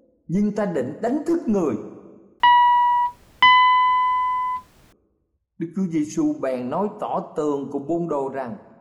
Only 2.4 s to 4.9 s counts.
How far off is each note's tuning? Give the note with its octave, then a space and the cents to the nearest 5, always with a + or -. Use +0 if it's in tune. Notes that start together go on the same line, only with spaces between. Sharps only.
B5 -30
B5 +30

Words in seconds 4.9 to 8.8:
Đức Chúa Giêsu bèn nói tỏ tường cùng môn đồ rằng